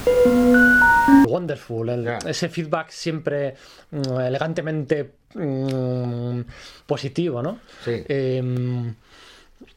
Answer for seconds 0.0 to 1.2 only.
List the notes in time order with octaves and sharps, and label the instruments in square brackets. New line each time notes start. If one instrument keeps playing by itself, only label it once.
[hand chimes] B4
B3
F#6
A#5
C#4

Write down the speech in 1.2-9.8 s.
wonderful, el- ese feedback siempre mm, elegantemente mm, positivo, ¿no? Sí. Em,